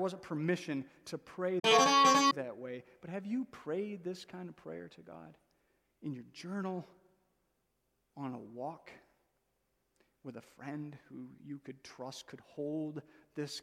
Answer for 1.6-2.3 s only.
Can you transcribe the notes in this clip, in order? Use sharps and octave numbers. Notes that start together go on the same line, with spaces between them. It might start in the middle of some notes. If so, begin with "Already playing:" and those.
A3
A#3
C4
C#4
C4
C#4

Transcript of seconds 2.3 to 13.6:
that way. But have you prayed this kind of prayer to God in your journal, on a walk with a friend who you could trust could hold this